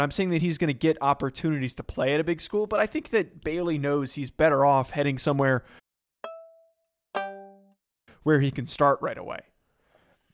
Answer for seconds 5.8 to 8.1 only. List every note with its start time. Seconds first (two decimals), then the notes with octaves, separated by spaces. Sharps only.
6.24 E5
7.15 G3 G4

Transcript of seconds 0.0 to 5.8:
I'm saying that he's going to get opportunities to play at a big school, but I think that Bailey knows he's better off heading somewhere